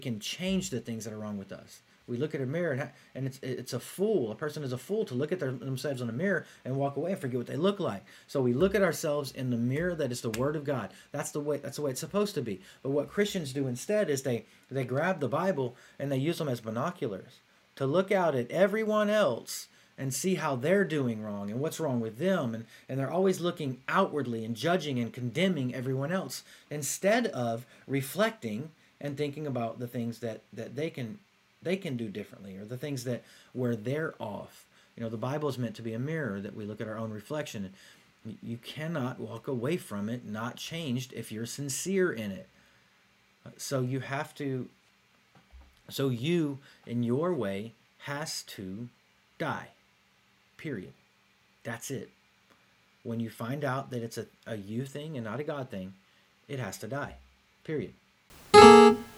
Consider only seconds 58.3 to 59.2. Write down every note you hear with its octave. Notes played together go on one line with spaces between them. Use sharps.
A#3 G#4 A4